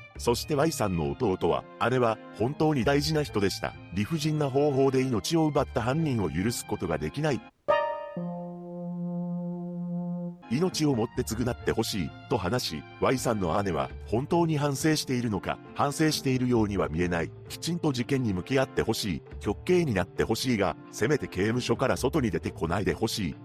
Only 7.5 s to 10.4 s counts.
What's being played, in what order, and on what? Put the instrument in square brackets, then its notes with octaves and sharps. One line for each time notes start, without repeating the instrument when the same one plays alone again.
[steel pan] D5 D#5 A#5
[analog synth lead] F3